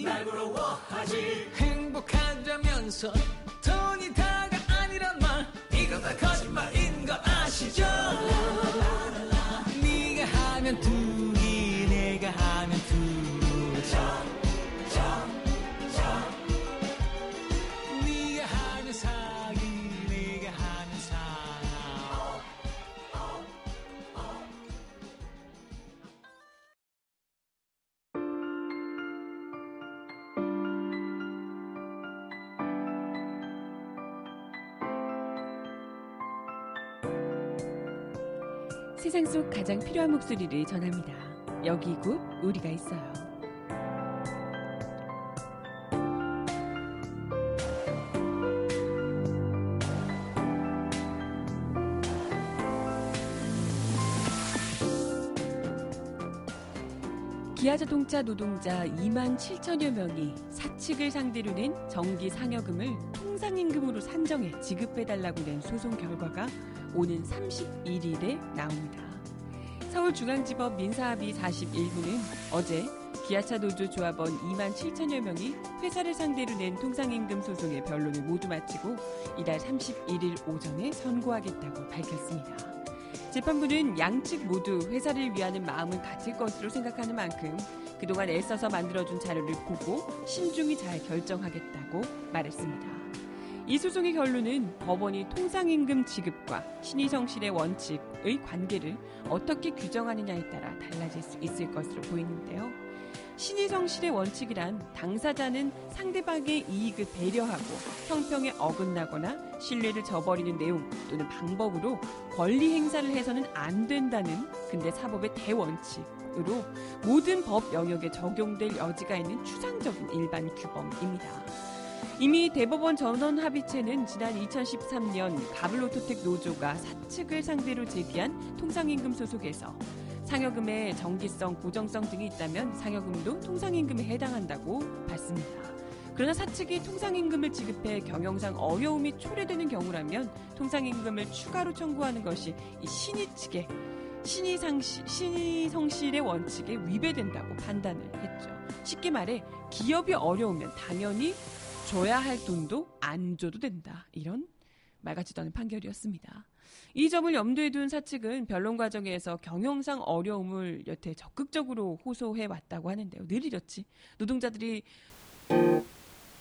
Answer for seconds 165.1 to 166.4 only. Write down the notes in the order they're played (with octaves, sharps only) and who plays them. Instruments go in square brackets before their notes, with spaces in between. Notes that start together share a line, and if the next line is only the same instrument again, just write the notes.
[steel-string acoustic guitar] D#2 D#3 F3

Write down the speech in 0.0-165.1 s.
날 부러워하지. 행복하자면서 돈이 다가 아니란 말. 이거 다 거짓말인 거 아시죠? 네가 하면 둘이 내가 하면 둘 세상 속 가장 필요한 목소리를 전합니다. 여기 곧 우리가 있어요. 기아자동차 노동자 2만 7천여 명이 사측을 상대로 낸 정기 상여금을 통상임금으로 산정해 지급해달라고 낸 소송 결과가 오는 31일에 나옵니다. 서울중앙지법 민사합의 41부는 어제 기아차 노조 조합원 2만 7천여 명이 회사를 상대로 낸 통상임금 소송의 변론을 모두 마치고 이달 31일 오전에 선고하겠다고 밝혔습니다. 재판부는 양측 모두 회사를 위하는 마음은 같을 것으로 생각하는 만큼 그동안 애써서 만들어준 자료를 보고 신중히 잘 결정하겠다고 말했습니다. 이 소송의 결론은 법원이 통상임금 지급과 신의성실의 원칙의 관계를 어떻게 규정하느냐에 따라 달라질 수 있을 것으로 보이는데요. 신의성실의 원칙이란 당사자는 상대방의 이익을 배려하고 형평에 어긋나거나 신뢰를 저버리는 내용 또는 방법으로 권리 행사를 해서는 안 된다는 근대 사법의 대원칙으로 모든 법 영역에 적용될 여지가 있는 추상적인 일반 규범입니다. 이미 대법원 전원 합의체는 지난 2013년 가블로토텍 노조가 사측을 상대로 제기한 통상임금 소속에서 상여금의 정기성, 고정성 등이 있다면 상여금도 통상임금에 해당한다고 봤습니다. 그러나 사측이 통상임금을 지급해 경영상 어려움이 초래되는 경우라면 통상임금을 추가로 청구하는 것이 이 신의 측의 신의 상시, 신의 성실의 원칙에 위배된다고 판단을 했죠. 쉽게 말해 기업이 어려우면 당연히 줘야 할 돈도 안 줘도 된다. 이런 말 같지도 않은 판결이었습니다. 이 점을 염두에 둔 사측은 변론 과정에서 경영상 어려움을 여태 적극적으로 호소해 왔다고 하는데요. 늘 이렇지. 노동자들이